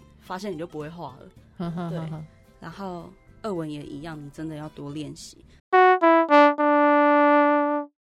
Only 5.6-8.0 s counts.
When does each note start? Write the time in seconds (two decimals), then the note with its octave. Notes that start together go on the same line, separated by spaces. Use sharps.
5.73 F#4
6.02 E4
6.30 D4
6.60 D4